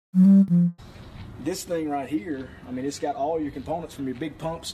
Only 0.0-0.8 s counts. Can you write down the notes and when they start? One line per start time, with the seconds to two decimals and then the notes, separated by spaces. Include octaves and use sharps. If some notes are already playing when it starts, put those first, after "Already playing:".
0.15 F#3
0.25 G3
0.49 F3